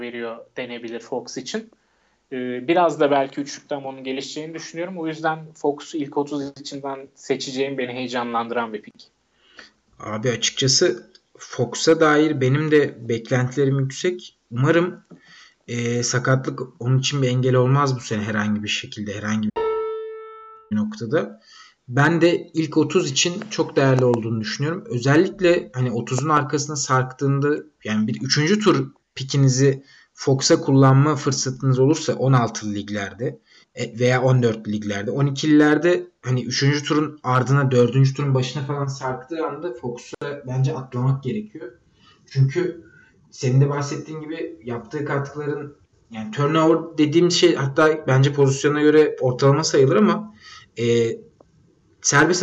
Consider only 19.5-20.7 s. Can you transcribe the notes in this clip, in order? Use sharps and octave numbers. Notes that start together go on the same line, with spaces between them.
A4 A#5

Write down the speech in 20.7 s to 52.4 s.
bir noktada. Ben de ilk 30 için çok değerli olduğunu düşünüyorum. Özellikle hani 30'un arkasına sarktığında yani bir 3. tur pikinizi Fox'a kullanma fırsatınız olursa 16 liglerde e, veya 14 liglerde 12'lilerde hani 3. turun ardına 4. turun başına falan sarktığı anda Fox'a bence atlamak gerekiyor. Çünkü senin de bahsettiğin gibi yaptığı katkıların yani turnover dediğim şey hatta bence pozisyona göre ortalama sayılır ama e, serbest